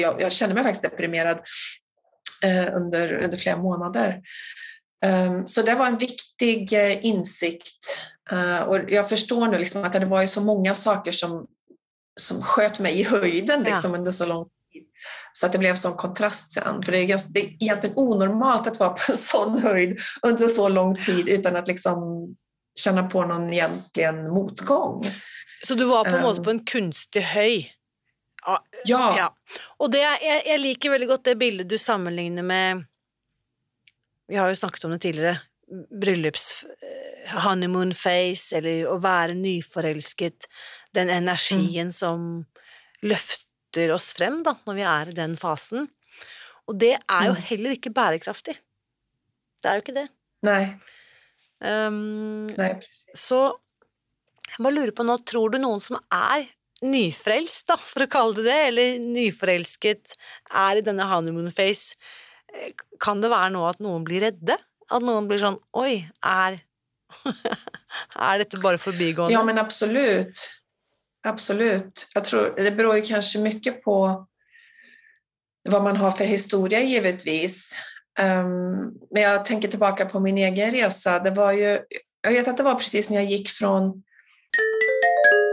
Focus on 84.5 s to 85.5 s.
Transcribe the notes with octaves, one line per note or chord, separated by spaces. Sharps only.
A#6
A4 A6
A4
B6
C5
F5 A#6
D5
G#6
G#4